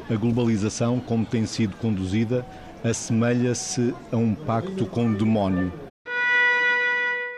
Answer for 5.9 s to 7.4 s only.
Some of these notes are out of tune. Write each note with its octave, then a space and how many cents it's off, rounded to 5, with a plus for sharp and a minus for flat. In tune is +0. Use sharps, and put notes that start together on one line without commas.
B4 -15